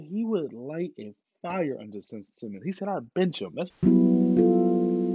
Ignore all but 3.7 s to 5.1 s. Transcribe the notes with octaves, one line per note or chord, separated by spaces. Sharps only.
F#3 G3 B3 E4
F4 A4